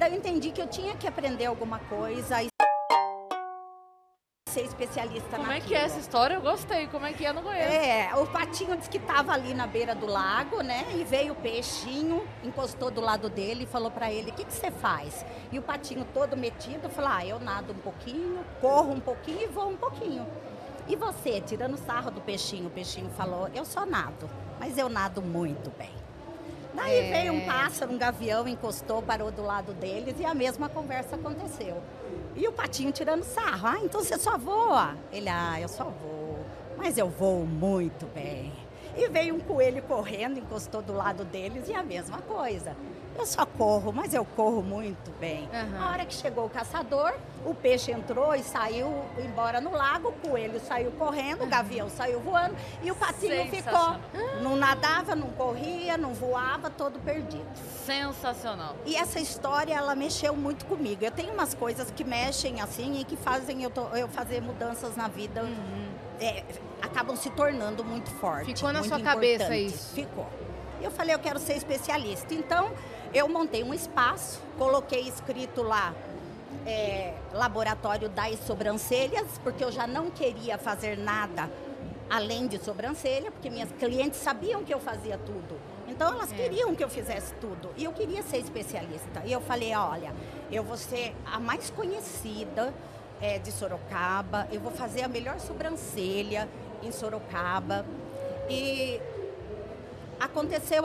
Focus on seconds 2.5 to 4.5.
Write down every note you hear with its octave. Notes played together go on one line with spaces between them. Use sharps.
D5 G#5
G3 A#5 C6
F#4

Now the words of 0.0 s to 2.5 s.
daí eu entendi que eu tinha que aprender alguma coisa e